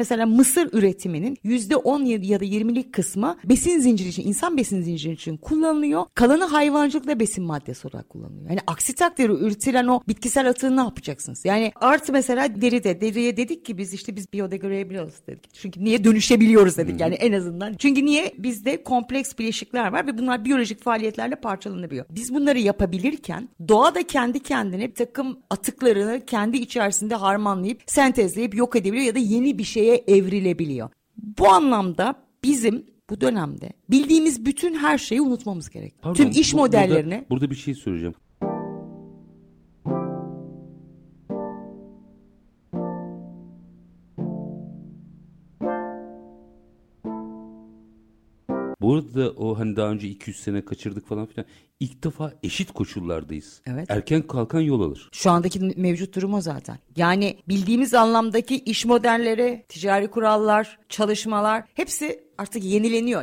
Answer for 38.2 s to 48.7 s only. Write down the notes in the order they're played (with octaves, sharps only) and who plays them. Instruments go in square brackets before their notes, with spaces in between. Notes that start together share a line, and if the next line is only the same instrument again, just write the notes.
[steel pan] E3 G3 A#3 D4 G4
D3 F3 C4 E4 G4
G3 A#3 D4
F3 A#3 D4
D3 F3 A3
A3 D4 F4 C5
A3 E4 A4
G3 C4 E4 G4 A#4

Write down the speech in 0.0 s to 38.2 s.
Mesela mısır üretiminin %10 ya da 20'lik kısmı besin zinciri için, insan besin zinciri için kullanılıyor. Kalanı hayvancılık ve besin maddesi olarak kullanılıyor. Yani aksi takdirde üretilen o bitkisel atığı ne yapacaksınız? Yani artı mesela deride. Deriye dedik ki biz işte biz biodegradable dedik. Çünkü niye dönüşebiliyoruz dedik yani en azından. Çünkü niye bizde kompleks bileşikler var ve bunlar biyolojik faaliyetlerle parçalanabiliyor. Biz bunları yapabilirken doğa da kendi kendine bir takım atıklarını kendi içerisinde harmanlayıp sentezleyip yok edebiliyor ya da yeni bir şeye evrilebiliyor. Bu anlamda bizim bu dönemde bildiğimiz bütün her şeyi unutmamız gerek. Pardon, Tüm iş bu- modellerini Burada, burada bir şey söyleyeceğim.